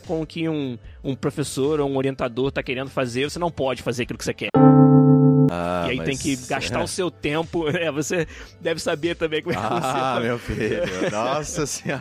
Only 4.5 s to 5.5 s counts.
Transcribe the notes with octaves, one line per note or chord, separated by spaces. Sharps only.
D3 C4 A4